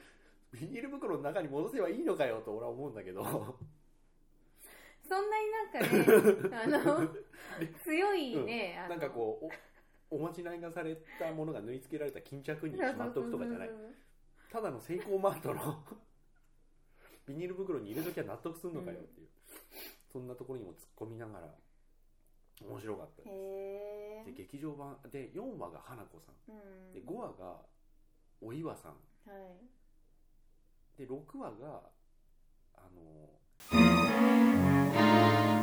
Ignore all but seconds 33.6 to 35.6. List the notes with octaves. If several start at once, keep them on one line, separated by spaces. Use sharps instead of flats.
E2 F3 A#3 D#6
A#3 B3 C#4
F#2 C#3
A2 D3 G#3 D#4 F4